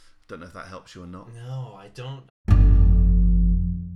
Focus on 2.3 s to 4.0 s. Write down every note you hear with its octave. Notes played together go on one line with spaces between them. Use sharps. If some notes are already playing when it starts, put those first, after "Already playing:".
G1 F2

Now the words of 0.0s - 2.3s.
don't know if that helps you or not. No, I don't.